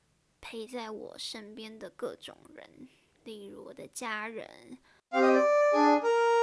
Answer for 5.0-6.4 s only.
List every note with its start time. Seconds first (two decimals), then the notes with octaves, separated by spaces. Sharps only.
5.13 C4 G4 F5
5.22 D#5
5.34 D5
5.73 D4 G#4
6.03 A#4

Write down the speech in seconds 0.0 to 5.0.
陪在我身边的各种人。例如我的家人、